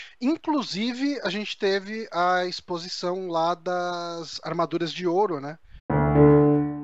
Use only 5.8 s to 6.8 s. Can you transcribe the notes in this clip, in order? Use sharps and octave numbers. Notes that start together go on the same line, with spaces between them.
D2
D3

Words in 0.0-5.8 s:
Inclusive, a gente teve a exposição lá das armaduras de ouro, né?